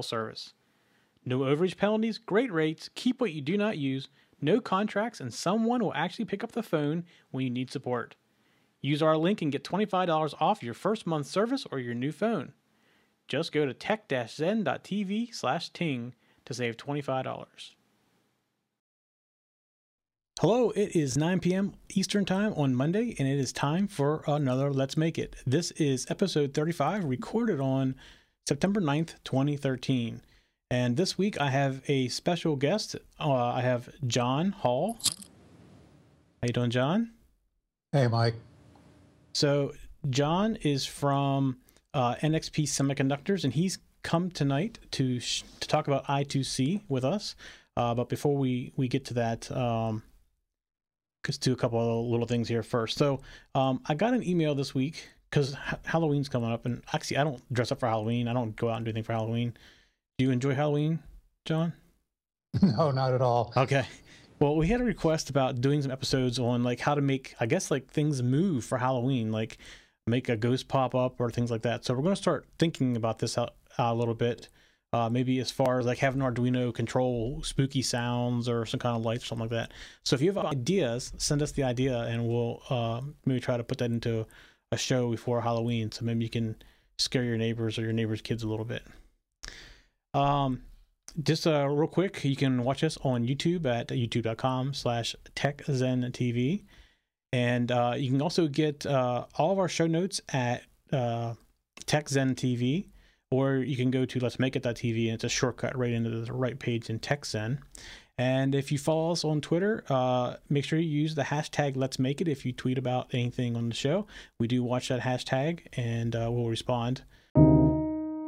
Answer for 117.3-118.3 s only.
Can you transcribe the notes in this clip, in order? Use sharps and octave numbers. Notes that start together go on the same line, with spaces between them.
D2 C3 D#3 D#4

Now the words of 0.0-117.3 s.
service. No overage penalties, great rates, keep what you do not use, no contracts, and someone will actually pick up the phone when you need support. Use our link and get $25 off your first month service or your new phone. Just go to tech-zen.tv slash ting to save $25. Hello, it is 9 p.m. Eastern Time on Monday, and it is time for another Let's Make It. This is episode 35, recorded on September 9th, 2013. And this week I have a special guest. Uh, I have John Hall. How you doing, John? Hey, Mike. So John is from uh, NXP Semiconductors, and he's come tonight to sh- to talk about I2C with us. Uh, but before we we get to that, um, just do a couple of little things here first. So um, I got an email this week because ha- Halloween's coming up, and actually I don't dress up for Halloween. I don't go out and do anything for Halloween. Do you enjoy Halloween, John? No, not at all. Okay. Well, we had a request about doing some episodes on like how to make, I guess, like things move for Halloween, like make a ghost pop up or things like that. So we're going to start thinking about this out, a little bit. Uh, maybe as far as like having Arduino control spooky sounds or some kind of lights or something like that. So if you have ideas, send us the idea and we'll uh, maybe try to put that into a show before Halloween. So maybe you can scare your neighbors or your neighbors' kids a little bit. Um, just uh, real quick, you can watch us on YouTube at youtube.com slash techzentv. And uh, you can also get uh, all of our show notes at uh, TechZen or you can go to let's make and it's a shortcut right into the right page in TechZen. And if you follow us on Twitter, uh, make sure you use the hashtag let's make it if you tweet about anything on the show. We do watch that hashtag and uh, we'll respond